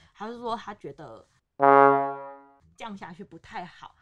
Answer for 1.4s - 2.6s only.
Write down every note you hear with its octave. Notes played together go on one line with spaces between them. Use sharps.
C#3